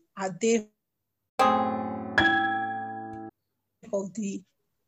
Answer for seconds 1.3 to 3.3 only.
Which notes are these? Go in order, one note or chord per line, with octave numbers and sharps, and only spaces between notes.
F#2 A2 C4 G#4
E4 G5 G#6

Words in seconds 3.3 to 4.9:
of the